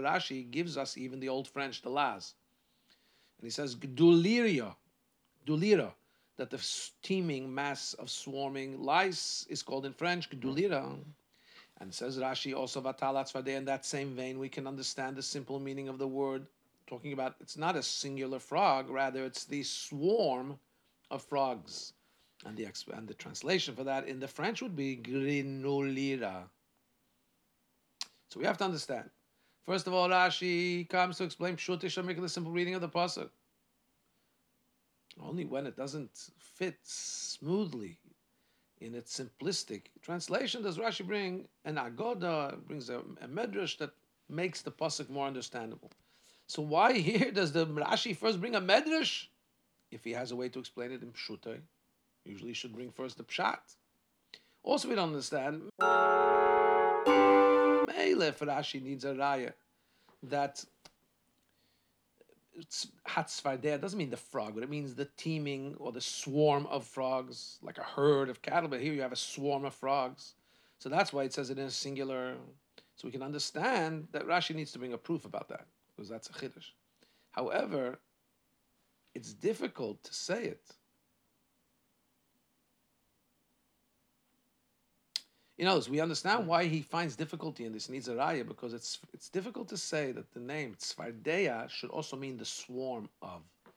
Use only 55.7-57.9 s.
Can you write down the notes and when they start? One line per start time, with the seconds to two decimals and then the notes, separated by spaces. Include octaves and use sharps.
55.81 F#3 A3 G#4 E6 F6
57.06 D4 G4 B4 C6 C#7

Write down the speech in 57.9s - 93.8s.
Mele Rashi needs a raya that hatzvardeh doesn't mean the frog, but it means the teeming or the swarm of frogs, like a herd of cattle. But here you have a swarm of frogs, so that's why it says it in a singular. So we can understand that Rashi needs to bring a proof about that because that's a chiddush. However, it's difficult to say it. You know, we understand why he finds difficulty in this needs a raya because it's it's difficult to say that the name Tzvardeya should also mean the swarm of